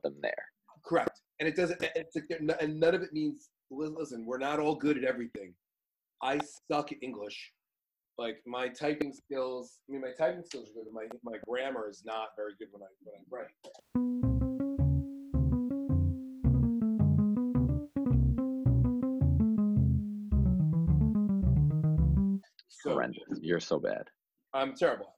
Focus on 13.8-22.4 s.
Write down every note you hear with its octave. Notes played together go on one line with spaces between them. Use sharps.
B3
C2 A#2 C4
C4
C#4
D#2 C#3 C#4
D2 C3 C4
B3
C#4
F2 D3 C4
C#2 C3 A#3
B3
A#3
A3
F#2 D3 G#3
G#3
B3
D2 C3 B3
D4
C#4
B3
C2 C3 A#3
C4
C2 B2 C#4
B3
C4
E2 C#3 C#4
A3
G#3
E2 C3
C#2 C3 G#3
F#3
D#3
E3
D2 D3 F3
A3
G#3
G3
C#2 C3 F#3
D3
D#3
D#3
C#2 C#3 E3
G3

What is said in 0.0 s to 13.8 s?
them there. correct. And it doesn't, it's like, not- and none of it means, listen, we're not all good at everything. I suck at English. Like my typing skills, I mean, my typing skills are good, but my, my grammar is not very good when I, when I write.